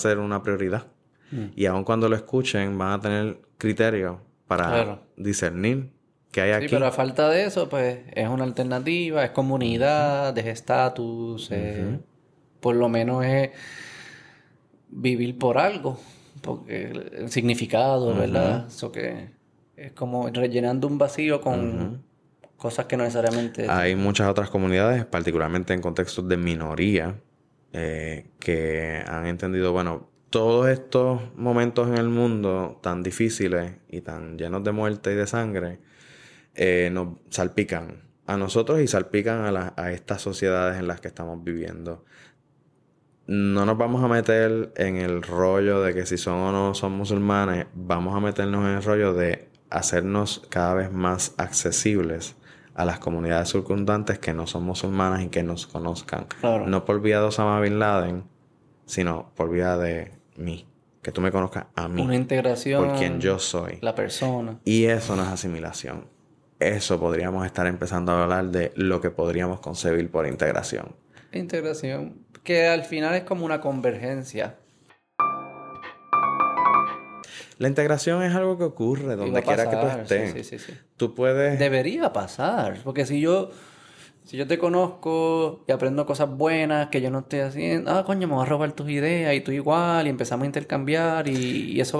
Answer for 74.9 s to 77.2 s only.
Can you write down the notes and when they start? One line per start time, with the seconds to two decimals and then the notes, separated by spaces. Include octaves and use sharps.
75.20 D6
76.13 D6
76.23 C#6
76.40 D6
76.57 B5
76.65 C#6
76.74 D6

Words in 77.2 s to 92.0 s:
La integración es algo que ocurre donde quiera que tú estés. Sí, sí, sí. Tú puedes. Debería pasar. Porque si yo si yo te conozco y aprendo cosas buenas que yo no estoy haciendo, ah, coño, me voy a robar tus ideas y tú igual, y empezamos a intercambiar y, eso